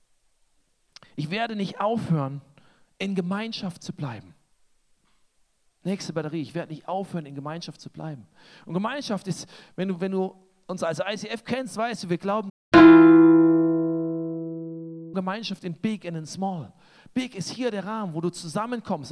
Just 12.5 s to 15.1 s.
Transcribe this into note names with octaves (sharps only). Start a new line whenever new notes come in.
E3 F4